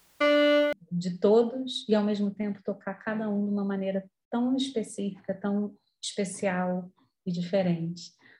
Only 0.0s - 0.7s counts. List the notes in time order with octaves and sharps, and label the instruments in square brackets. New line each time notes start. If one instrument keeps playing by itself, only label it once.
[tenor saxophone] D4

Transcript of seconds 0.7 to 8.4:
de todos e ao mesmo tempo tocar cada um de uma maneira tão específica, tão especial e diferente.